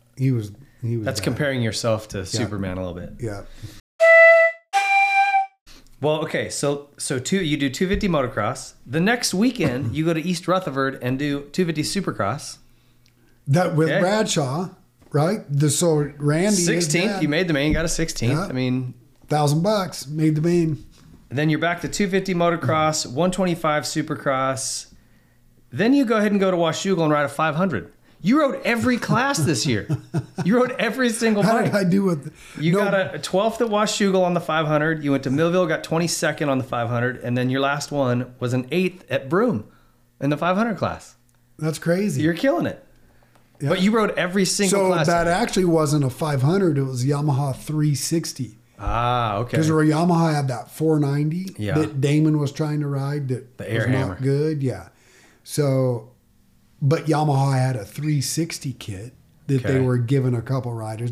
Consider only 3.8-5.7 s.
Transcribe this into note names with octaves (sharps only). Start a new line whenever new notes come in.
E5
G5